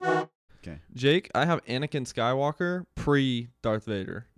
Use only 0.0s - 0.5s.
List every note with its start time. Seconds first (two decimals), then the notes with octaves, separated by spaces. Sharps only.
0.02 F#4
0.04 E3
0.07 D#3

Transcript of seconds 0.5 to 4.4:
Okay. Jake, I have Anakin Skywalker pre Darth Vader.